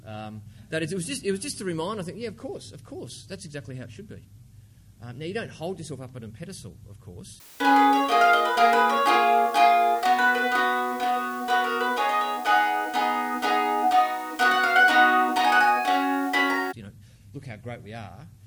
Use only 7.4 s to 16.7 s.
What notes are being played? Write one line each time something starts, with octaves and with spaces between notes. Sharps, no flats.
C#4 G#4 B4
B4
C#5
A#3 F4 G#4 D#5
F5
D#5
B4
A#3 F4 G#4 A#4
B4
C#5
A#3 F4 G#4
A#3 F4 G#4
B3 F#4
B4
B4
B3 F#4
B3 F#4
B3 F#4 B4
A#4
B4
B3 D#4 G#4 C#5
D#5
C#5
B3 D#4 G#4 F#5
B3 D#4 G#4
B3 D#4 G#4
B3 D#4 F#4
B3 D#4 F#4 F#5
F#5
F5
F#5
B3 D#4 F#4
B3 D#4 F#4 A#5
G#5
F#5
G#5
C#4 F#4
C#4 F#4 B5
A#5